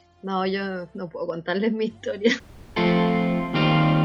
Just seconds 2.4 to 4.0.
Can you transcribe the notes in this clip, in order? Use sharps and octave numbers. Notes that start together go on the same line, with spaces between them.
F3 A3 C4 F4 A4
D#2 D#3 G3 C4 F4